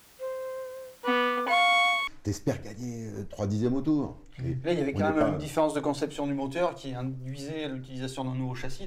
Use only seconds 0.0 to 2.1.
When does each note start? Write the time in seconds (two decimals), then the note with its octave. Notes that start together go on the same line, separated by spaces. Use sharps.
0.20 C5
1.05 B3 D6
1.49 F5 C#6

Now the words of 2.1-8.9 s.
t'espères gagner euh, 3 dixièmes au tour. Et Là, il y avait quand même pas- une différence de conception du moteur qui induisait l'utilisation d'un nouveau châssis.